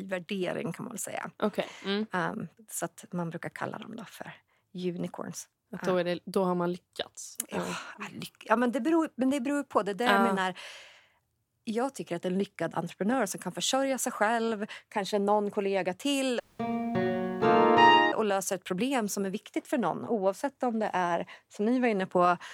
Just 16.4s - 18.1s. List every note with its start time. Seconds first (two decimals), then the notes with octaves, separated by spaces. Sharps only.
16.59 A#3
16.95 F#3
17.42 A#3 D#4 F4 A4
17.77 G#4 D#5 A#5